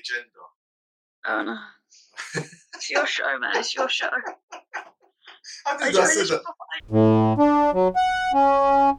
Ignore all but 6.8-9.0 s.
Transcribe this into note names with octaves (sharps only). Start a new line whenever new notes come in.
A2
D4
F#3
F#5
C#4